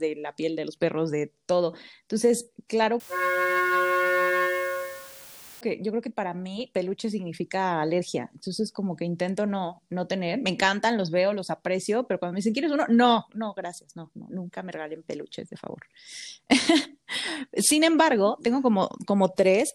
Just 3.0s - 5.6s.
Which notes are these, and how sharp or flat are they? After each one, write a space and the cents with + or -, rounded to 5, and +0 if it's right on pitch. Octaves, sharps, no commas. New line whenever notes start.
F#4 -45 C#5 -35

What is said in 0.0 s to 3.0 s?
de la piel de los perros, de todo. Entonces, claro